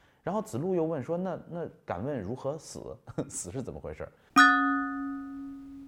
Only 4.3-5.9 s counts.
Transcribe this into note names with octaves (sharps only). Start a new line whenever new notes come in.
C#4 D#6 F#6 A6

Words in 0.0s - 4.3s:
然后子路又问说：“那那敢问如何死？死是怎么回事？”